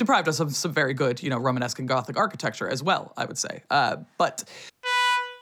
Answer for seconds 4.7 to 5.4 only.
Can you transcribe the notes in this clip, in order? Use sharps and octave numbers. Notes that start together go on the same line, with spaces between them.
B4